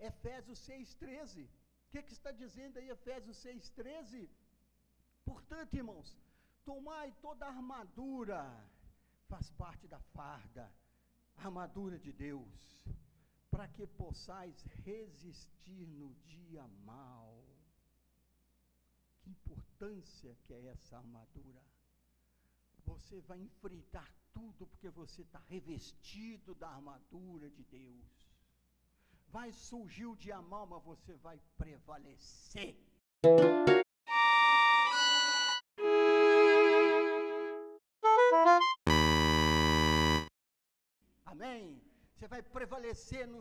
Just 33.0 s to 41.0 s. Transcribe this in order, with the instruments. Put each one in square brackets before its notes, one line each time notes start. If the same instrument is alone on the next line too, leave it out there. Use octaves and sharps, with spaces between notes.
[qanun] E3
D4 F4
F#4 A#4 C#5 F5
[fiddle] A#5 D6
B5 F#6
[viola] E4 G#4
[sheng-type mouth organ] A4
B4
E4
F4
C6
[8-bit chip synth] D#2 B5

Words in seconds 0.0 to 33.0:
Efésios 6,13. O que, que está dizendo aí, Efésios 6,13? Portanto, irmãos, tomai toda a armadura, faz parte da farda, a armadura de Deus para que possais resistir no dia mal. Que importância que é essa armadura. Você vai enfrentar tudo porque você está revestido da armadura de Deus. Vai surgir o dia mal, mas você vai prevalecer.